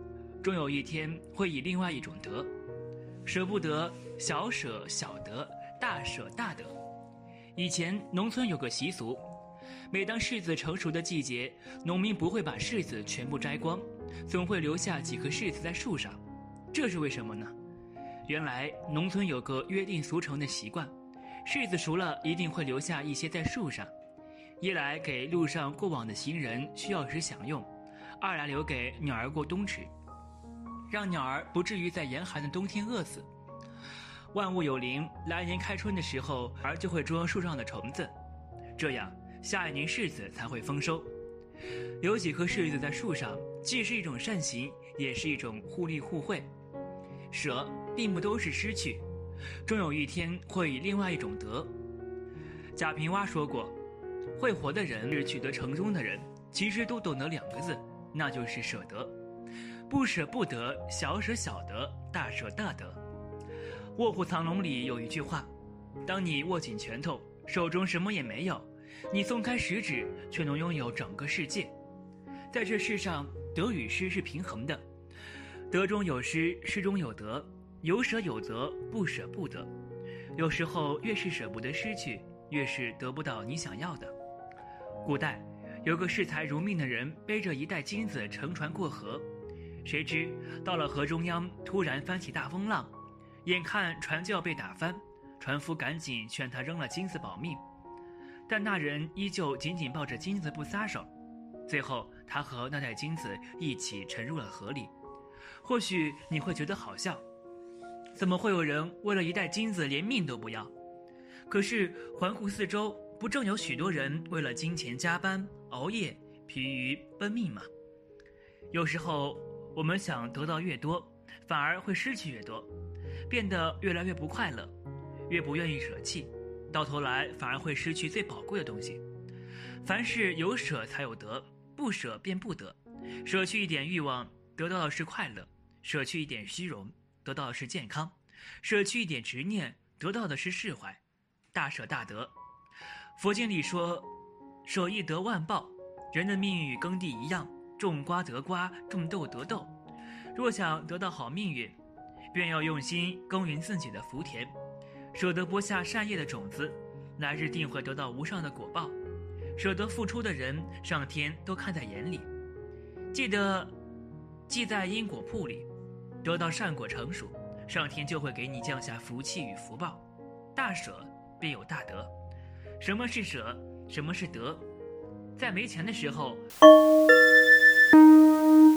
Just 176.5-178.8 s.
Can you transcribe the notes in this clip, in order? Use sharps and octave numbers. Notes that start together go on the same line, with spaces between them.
D#4 D#5 C#6
B4 A6
D#4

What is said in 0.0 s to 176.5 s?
终有一天会以另外一种得。舍不得，小舍小得，大舍大得。以前农村有个习俗，每当柿子成熟的季节，农民不会把柿子全部摘光，总会留下几颗柿子在树上。这是为什么呢？原来农村有个约定俗成的习惯，柿子熟了一定会留下一些在树上，一来给路上过往的行人需要时享用，二来留给鸟儿过冬吃。让鸟儿不至于在严寒的冬天饿死。万物有灵，来年开春的时候，儿就会捉树上的虫子，这样下一年柿子才会丰收。有几颗柿子在树上，既是一种善行，也是一种互利互惠。舍，并不都是失去，终有一天会以另外一种得。贾平凹说过，会活的人是取得成功的人，其实都懂得两个字，那就是舍得。不舍不得，小舍小得，大舍大得。卧虎藏龙里有一句话：当你握紧拳头，手中什么也没有；你松开食指，却能拥有整个世界。在这世上，得与失是平衡的，得中有失，失中有得，有舍有得，不舍不得。有时候，越是舍不得失去，越是得不到你想要的。古代有个视财如命的人，背着一袋金子乘船过河。谁知到了河中央，突然翻起大风浪，眼看船就要被打翻，船夫赶紧劝他扔了金子保命，但那人依旧紧紧抱着金子不撒手。最后，他和那袋金子一起沉入了河里。或许你会觉得好笑，怎么会有人为了一袋金子连命都不要？可是环顾四周，不正有许多人为了金钱加班熬夜、疲于奔命吗？有时候。我们想得到越多，反而会失去越多，变得越来越不快乐，越不愿意舍弃，到头来反而会失去最宝贵的东西。凡事有舍才有得，不舍便不得。舍去一点欲望，得到的是快乐；舍去一点虚荣，得到的是健康；舍去一点执念，得到的是释怀。大舍大得。佛经里说：“舍一得万报。”人的命运与耕地一样。种瓜得瓜，种豆得豆。若想得到好命运，便要用心耕耘自己的福田，舍得播下善业的种子，来日定会得到无上的果报。舍得付出的人，上天都看在眼里。记得，记在因果簿里，得到善果成熟，上天就会给你降下福气与福报。大舍便有大得。什么是舍？什么是得？在没钱的时候。